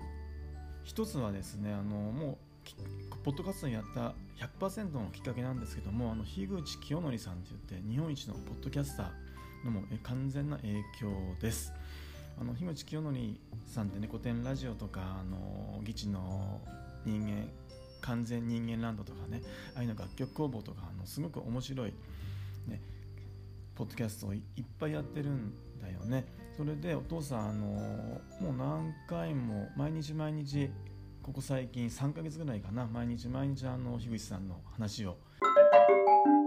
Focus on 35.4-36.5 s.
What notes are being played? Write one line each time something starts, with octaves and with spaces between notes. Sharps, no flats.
F#4 E6
D5
D5 F5 B5 D6
G4
G#5
D4